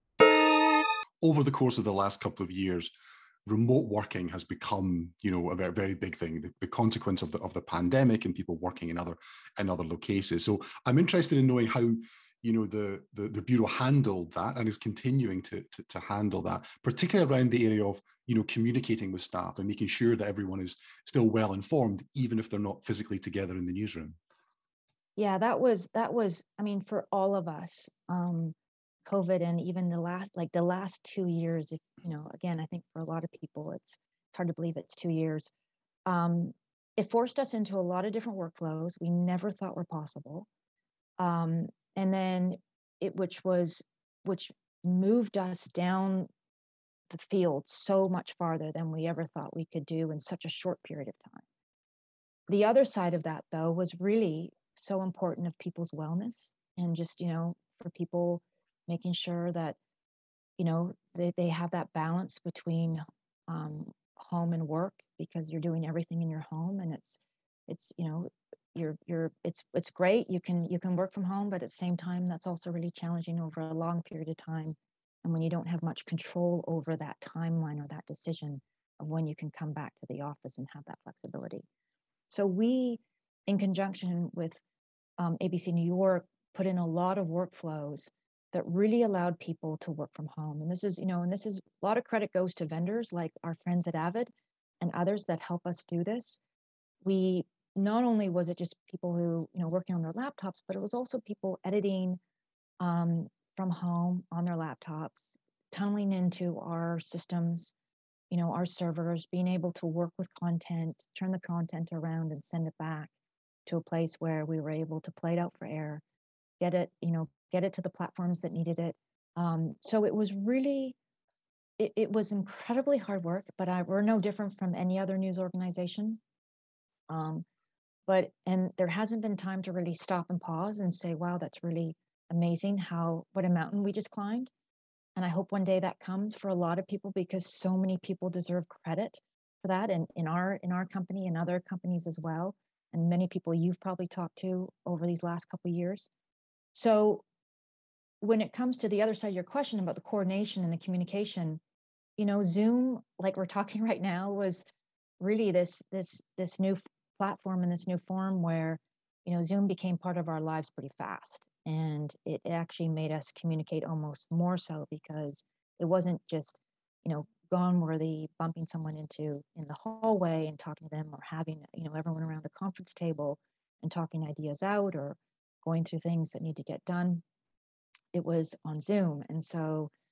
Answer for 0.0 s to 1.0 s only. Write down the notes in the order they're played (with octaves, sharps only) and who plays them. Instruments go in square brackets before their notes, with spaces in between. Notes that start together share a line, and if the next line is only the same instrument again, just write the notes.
[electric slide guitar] D#4 [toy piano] A4 A#4 C5 [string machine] A5 D#6